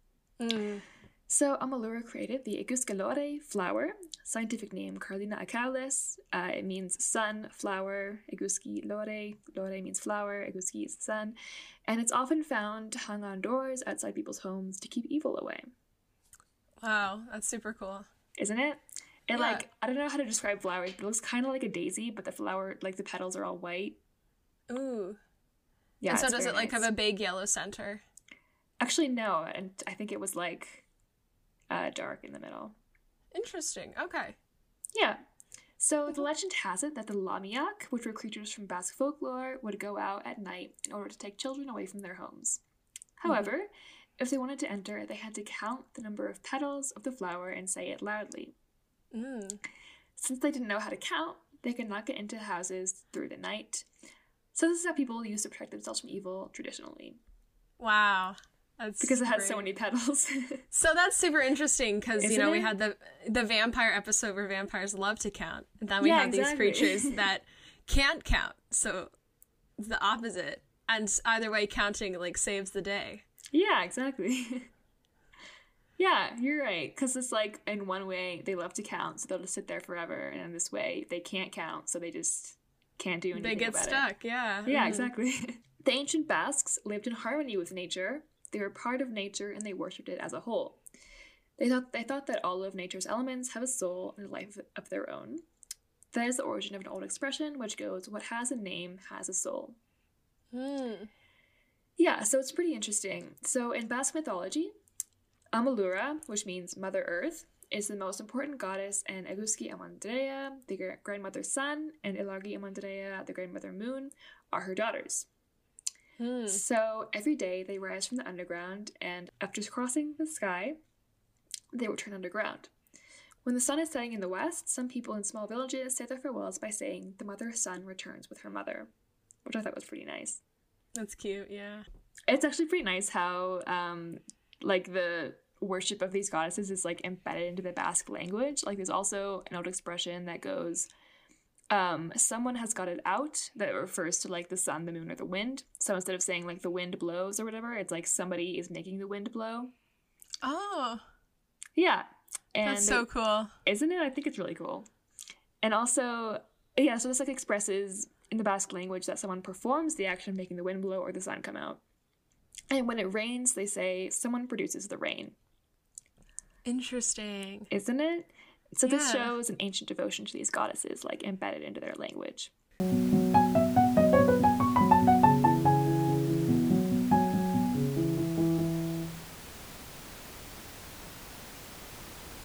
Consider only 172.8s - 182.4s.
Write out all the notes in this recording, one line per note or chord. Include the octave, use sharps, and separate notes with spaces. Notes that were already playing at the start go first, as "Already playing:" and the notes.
Already playing: F#3
B2
F#3
B2 G#5
B2 E5
B2 F#5
F#3 D#5
C#5
B2
B4
B2 G#5
B2 C#6
B5
F#3
A5
B2
F#5
C#3 A5
E3 A5
C#3 G#5
E3
C#3
E3
B2
F#3
B2
F#3 G#5
F#3
B2
C#3
E3
E3
E3
E3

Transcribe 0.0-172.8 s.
Mm. So Amalura created the Eguskalore flower, scientific name Carlina acaulis. Uh, it means sun, flower. Eguzki lore, lore means flower. Eguzki is the sun, and it's often found hung on doors outside people's homes to keep evil away. Wow, that's super cool. Isn't it? It Yeah. like I don't know how to describe flowers, but it looks kind of like a daisy, but the flower like the petals are all white. Ooh. Yeah. and so does it like nice. have a big yellow center? Actually, no, and I think it was like uh, dark in the middle. Interesting. Okay. Yeah. So the legend has it that the Lamiak, which were creatures from Basque folklore, would go out at night in order to take children away from their homes. However, if they wanted to enter, they had to count the number of petals of the flower and say it loudly. Since they didn't know how to count, they could not get into houses through the night. So this is how people used to protect themselves from evil traditionally, Wow. That's because it has so many petals. So that's super interesting because you know we had the the vampire episode where vampires love to count, and then we Yeah, have these creatures that can't count. So it's the opposite, and either way, counting like saves the day. Yeah, exactly. yeah, you're right. Because it's like, in one way, they love to count, so they'll just sit there forever. And in this way, they can't count, so they just can't do anything They get about it. stuck. Yeah. Yeah, mm-hmm. exactly. the ancient Basques lived in harmony with nature. They were part of nature and they worshipped it as a whole. They thought they thought that all of nature's elements have a soul and a life of their own. That is the origin of an old expression which goes, What has a name has a soul. Hmm. Yeah, so it's pretty interesting. So in Basque mythology, Amalura, which means Mother Earth, is the most important goddess, and Eguzki Amandrea, the grandmother sun, and Ilargi Amandrea, the grandmother moon, are her daughters. So every day they rise from the underground, and after crossing the sky, they return underground. When the sun is setting in the west, some people in small villages say their farewells by saying, The mother sun returns with her mother, which I thought was pretty nice. That's cute, yeah. It's actually pretty nice how, um, like, the worship of these goddesses is, like, embedded into the Basque language. Like, there's also an old expression that goes, um, someone has got it out that refers to, like, the sun, the moon, or the wind. So instead of saying, like, the wind blows or whatever, it's like somebody is making the wind blow. Oh, Yeah. And that's so cool. isn't it? I think it's really cool. And also, yeah, so this like expresses in the Basque language that someone performs the action of making the wind blow or the sun come out. And when it rains, they say someone produces the rain, Interesting. isn't it? So this shows an ancient devotion to these goddesses, like embedded into their language,